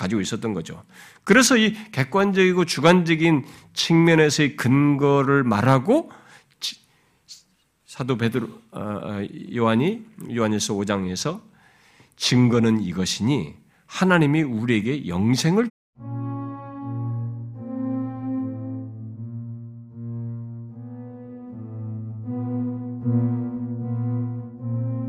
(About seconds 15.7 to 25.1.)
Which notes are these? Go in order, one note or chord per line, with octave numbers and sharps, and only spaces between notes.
A#2 C#4
A#2
A#2 C4
A2
A#2
A#2
A#2 B3
A2
A#2 B3
A#2 B3
A#2 B3
A#2 C4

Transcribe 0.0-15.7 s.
가지고 있었던 거죠. 그래서 이 객관적이고 주관적인 측면에서의 근거를 말하고 사도 베드로 어, 어, 요한이 요한일서 5장에서 증거는 이것이니 하나님이 우리에게 영생을